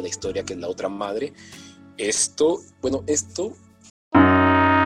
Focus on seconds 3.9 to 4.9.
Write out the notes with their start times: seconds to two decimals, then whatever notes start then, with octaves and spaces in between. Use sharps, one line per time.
4.15 F#2 D#4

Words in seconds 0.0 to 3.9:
la historia, que es la otra madre. Esto, bueno, esto